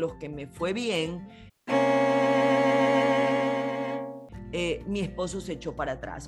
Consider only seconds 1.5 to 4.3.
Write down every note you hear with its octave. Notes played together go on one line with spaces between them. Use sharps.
C3 A#3 C#4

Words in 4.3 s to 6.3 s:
eh, mi esposo se echó para atrás.